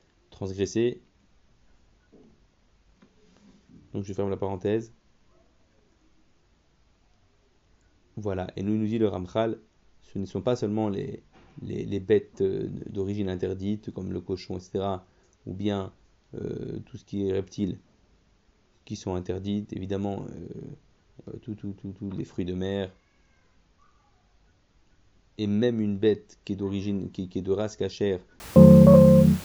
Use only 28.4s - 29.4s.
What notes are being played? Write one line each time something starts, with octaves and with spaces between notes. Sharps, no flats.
F2 D#3 F#3 A3 C5
C#5
C5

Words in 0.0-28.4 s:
transgressés. Donc je ferme la parenthèse. Voilà, et nous nous dit le Ramchal, ce ne sont pas seulement les, les, les bêtes euh, d'origine interdite, comme le cochon, etc., ou bien euh, tout ce qui est reptile, qui sont interdites, évidemment, euh, tous tout, tout, tout, les fruits de mer, et même une bête qui est d'origine, qui, est de race cachère,